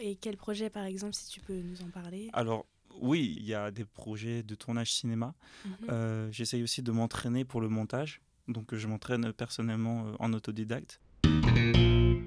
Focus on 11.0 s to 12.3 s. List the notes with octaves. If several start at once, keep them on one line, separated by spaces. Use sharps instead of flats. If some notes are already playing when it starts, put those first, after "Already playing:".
D#2
D#1 A2
A#2
A#1 F3